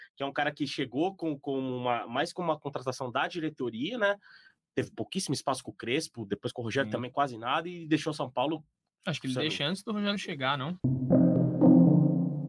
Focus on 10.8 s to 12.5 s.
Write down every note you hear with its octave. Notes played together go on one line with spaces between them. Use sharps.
C3
F3 C4 D#4
C3
F3 C4 D#4
D3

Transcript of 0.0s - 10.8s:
que é um cara que chegou com, com uma, mais com uma contratação da diretoria, né? Teve pouquíssimo espaço com o Crespo, depois com o Rogério também quase nada, e deixou São Paulo. Acho que ele deixa antes do Rogério chegar, não?